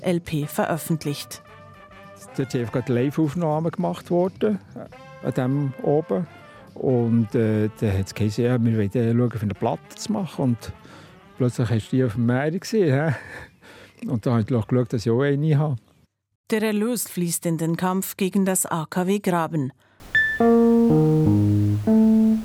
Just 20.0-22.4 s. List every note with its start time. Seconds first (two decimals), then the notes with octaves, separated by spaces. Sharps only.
20.15 A6
20.40 A#3
20.90 D#3
21.26 G#2
21.87 A3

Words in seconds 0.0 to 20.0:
LP veröffentlicht. Dort sind gerade Live-Aufnahmen gemacht worden, äh, an dem oben. Und äh, dann hat es geheißen, ja, wir wollen schauen, für eine Platte zu machen. Und plötzlich hast du die auf dem Meer gesehen. Und da habe ich geschaut, dass ich auch eine habe. Der Erlös fließt in den Kampf gegen das AKW Graben.